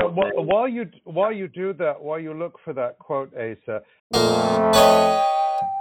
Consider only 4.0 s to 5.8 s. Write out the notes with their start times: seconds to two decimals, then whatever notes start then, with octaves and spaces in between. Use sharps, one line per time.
4.14 F2 A#2 A3 A#3
4.73 B4 C#5 D#5 G5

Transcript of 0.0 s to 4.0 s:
While, they, while you while you do that, while you look for that quote, Asa,